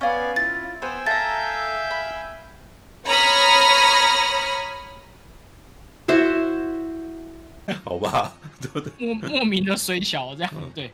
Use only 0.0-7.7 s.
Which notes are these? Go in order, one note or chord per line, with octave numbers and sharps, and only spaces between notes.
B3 C#4 D5 F5 G#5
E4 F4 A6
B3 C5 G5 G#5 E6
A4 E5 F5 A#5 G6 A6
B5
C#5 A#5 B5 D#6 F6
E4 F#4 C5 E5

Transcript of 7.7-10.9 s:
好吧，对不对？莫莫名的水小这样，对。